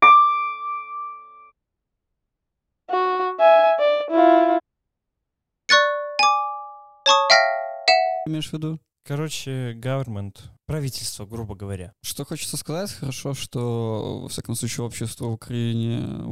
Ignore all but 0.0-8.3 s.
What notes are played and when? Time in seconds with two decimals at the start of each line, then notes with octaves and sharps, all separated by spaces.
0.02 D6
2.90 F#4
3.40 E5 G#5
3.79 D5
4.10 E4 F4
5.69 D5 C#6 F#6 A6 C#7
6.19 G#5 D6
7.06 C#5 A5 C#6 D#6
7.30 E5 F5 G5 F6 A#6 B6
7.88 E5 F#5 E7